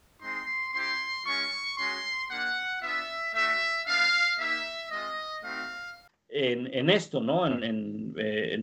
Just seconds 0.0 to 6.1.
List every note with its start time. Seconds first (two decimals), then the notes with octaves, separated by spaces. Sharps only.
0.22 G#3 C4 D#4 C6
0.73 C4 E4 G4 C6
1.26 G#3 C#4 F4 C#6
1.78 G#3 C#4 F#4 C6
2.30 A#3 D4 G4 F#5
2.82 B3 D4 F4 E5
3.34 A3 D4 F#4 E5
3.86 G3 B3 D4 F5
4.39 A#3 D#4 G4 E5
4.90 G#3 C4 F4 D#5
5.43 A3 C4 D#4 F#4 F5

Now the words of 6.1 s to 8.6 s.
en, en esto, ¿no? En, en, eh,